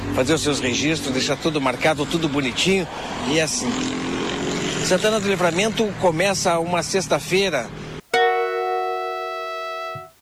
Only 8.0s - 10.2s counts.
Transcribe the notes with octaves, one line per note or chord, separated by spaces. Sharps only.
F#4 A#4 E5